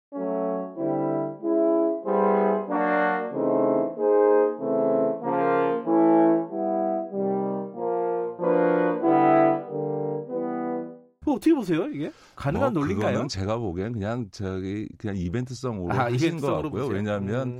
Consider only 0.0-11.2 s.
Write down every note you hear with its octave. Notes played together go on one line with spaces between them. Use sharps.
F#3 A3 C#4
D3 G3 C4 E4
G#3 C#4 E4
G3 B3 E4 G#4 C5
F#3 A#3 D4 F#4
C#3 E3 A3 C4 D#4
A#3 D#4 G#4 C5
C#3 E3 A3 C4
C#3 F3 A#3
E3 A3 C#4 E4
G3 B3 E4
C3 D#3 G3
A#2 F3 A#3
F3 A#3 D4 F#4 B4
D3 G3 B3 E4
D3 G3 A#3
E3 G3 B3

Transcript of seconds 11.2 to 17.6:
어, 떻게 보세요 이게 가능한 뭐, 논리인가요? 그거는 제가 보기엔 그냥 저기 그냥 이벤트성으로 아, 하신 것 같고요. 왜냐하면